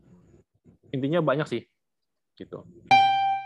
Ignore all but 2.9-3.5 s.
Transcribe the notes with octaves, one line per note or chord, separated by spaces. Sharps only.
G5